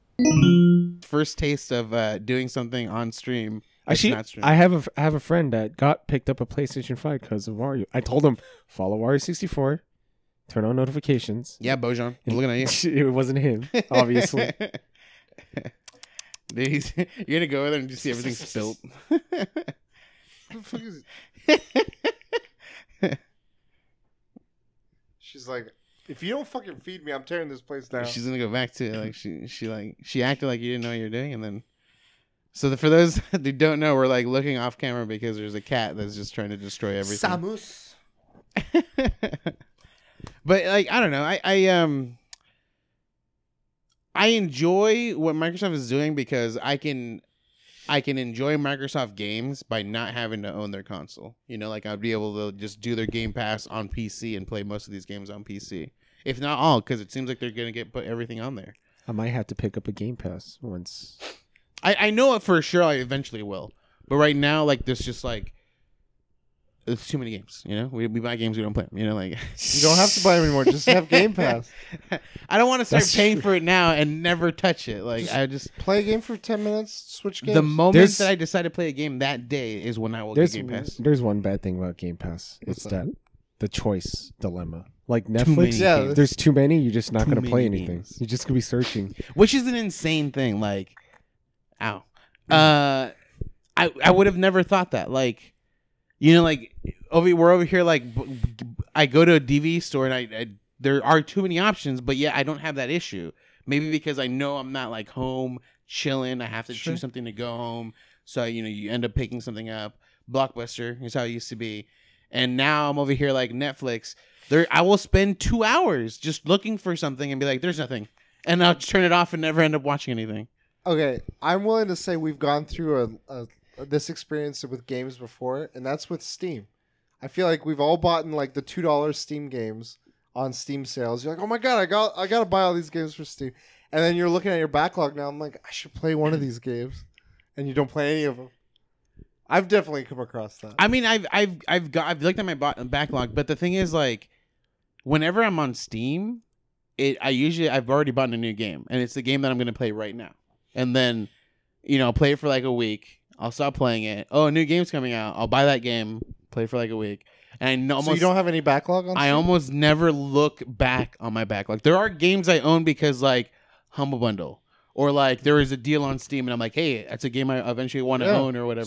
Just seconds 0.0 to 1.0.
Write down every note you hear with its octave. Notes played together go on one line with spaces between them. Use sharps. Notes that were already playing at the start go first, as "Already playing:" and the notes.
B3
D#4
D#3
C#3
F3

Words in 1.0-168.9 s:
first taste of uh, doing something on stream. Actually, not stream. I have a I have a friend that got picked up a PlayStation Five because of Wario. I told him follow Wario sixty four, turn on notifications. yeah, Bojan, I'm looking at you. it wasn't him, obviously. Dude, he's, you're gonna go over there and just see everything spilt. What the fuck is it? She's like, if you don't fucking feed me, I'm tearing this place down. She's gonna go back to it. like she she like she acted like you didn't know what you're doing, and then so the, for those who don't know, we're like looking off camera because there's a cat that's just trying to destroy everything. Samus. but like I don't know. I I um I enjoy what Microsoft is doing because I can I can enjoy Microsoft games by not having to own their console. You know, like I'd be able to just do their Game Pass on PC and play most of these games on PC. If not all, because it seems like they're gonna get put everything on there. I might have to pick up a Game Pass once. I, I know it for sure I eventually will. But right now, like this, just like it's too many games, you know? We, we buy games we don't play 'em, you know, like You don't have to buy them anymore. Just have Game Pass. I don't want to start That's paying true. for it now and never touch it. Like Just I just Play a game for ten minutes. Switch games. the moment There's- that I decide to play a game that day is when I will There's get Game Pass. there's one bad thing about Game Pass. What's It's that? that the choice dilemma. Like many Netflix, Yeah, games. there's too many. You're just not gonna play anything. games. You're just gonna be searching. which is an insane thing. Like, ow. Mm. Uh, I I would have never thought that. Like, you know, like over we're over here. Like, I go to a DVD store and I, I there are too many options, but yet I don't have that issue. Maybe because I know I'm not like home chilling. I have to Sure. choose something to go home. So you know, you end up picking something up. Blockbuster is how it used to be, and now I'm over here like Netflix. There, I will spend two hours just looking for something and be like, "There's nothing," and I'll turn it off and never end up watching anything. okay, I'm willing to say we've gone through a, a this experience with games before, and that's with Steam. I feel like we've all bought in like the two dollars Steam games on Steam sales. You're like, oh my god, I got I gotta buy all these games for Steam, and then you're looking at your backlog now. I'm like, I should play one of these games, and you don't play any of them. I've definitely come across that. I mean, I've I've I've got I've looked at my bo- backlog, but the thing is, like, whenever I'm on Steam, it I usually I've already bought a new game, and it's the game that I'm to play right now, and then, you know, play it for like a week. I'll stop playing it. Oh, a new game's coming out. I'll buy that game, play for like a week, and I know so you don't have any backlog on. I Steam? almost never look back on my backlog. There are games I own because like Humble Bundle. Or like there is a deal on Steam, and I'm like, hey, that's a game I eventually want to Yeah. own or whatever.